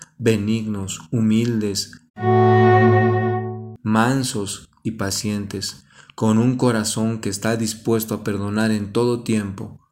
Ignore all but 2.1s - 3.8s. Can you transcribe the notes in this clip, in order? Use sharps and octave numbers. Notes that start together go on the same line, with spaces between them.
A2 F#4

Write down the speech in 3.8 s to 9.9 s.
mansos y pacientes, con un corazón que está dispuesto a perdonar en todo tiempo,